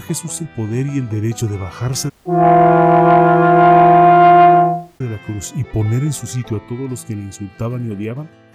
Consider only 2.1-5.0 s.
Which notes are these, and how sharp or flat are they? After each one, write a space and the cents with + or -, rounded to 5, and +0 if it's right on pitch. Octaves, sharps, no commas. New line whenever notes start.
E3 +0 F4 +10